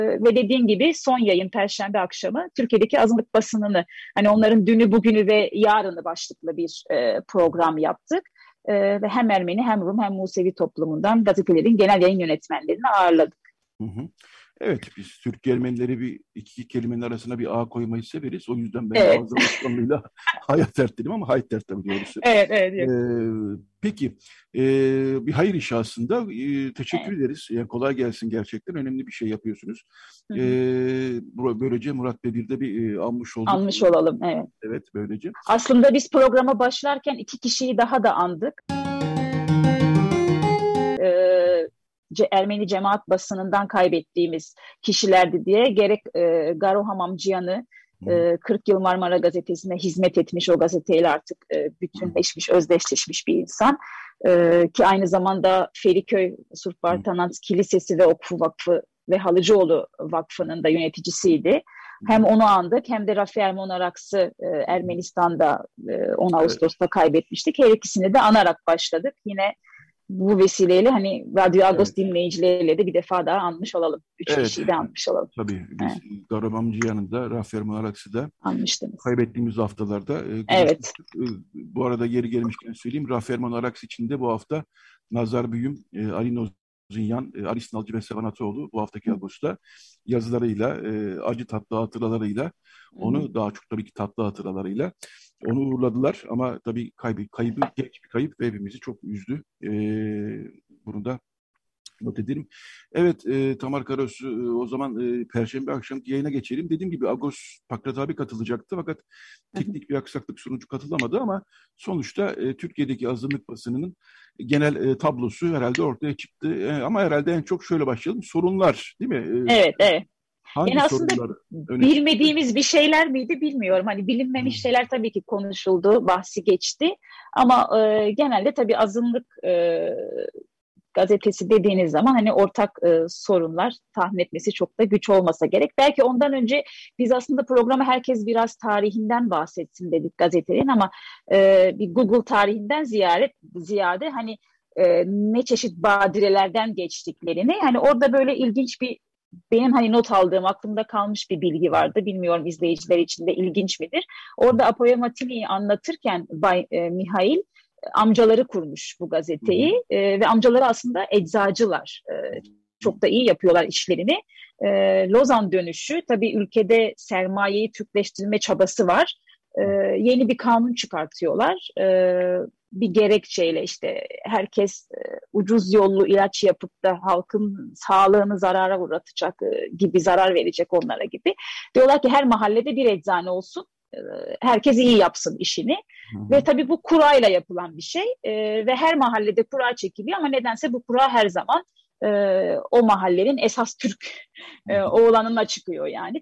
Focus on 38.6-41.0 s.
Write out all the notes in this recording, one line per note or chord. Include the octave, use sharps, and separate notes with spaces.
C#4
C#4
D#3
C4
D#3
D#3
C4
D#3
G3
F4
D#3
G#4
G#4
C4